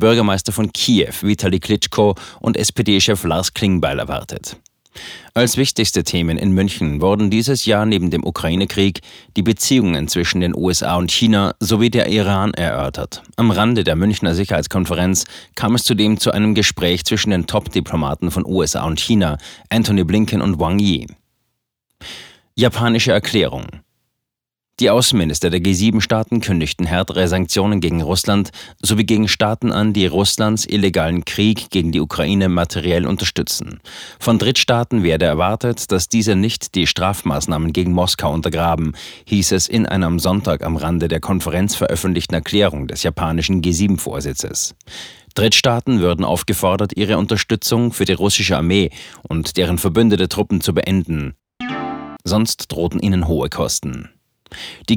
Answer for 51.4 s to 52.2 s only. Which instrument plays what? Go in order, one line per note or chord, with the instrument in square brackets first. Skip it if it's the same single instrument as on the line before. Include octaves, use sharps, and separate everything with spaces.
[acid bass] B3
[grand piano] D2 D3 A3 D4 F4 [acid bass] C4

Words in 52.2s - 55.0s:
sonst drohten ihnen hohe Kosten. Die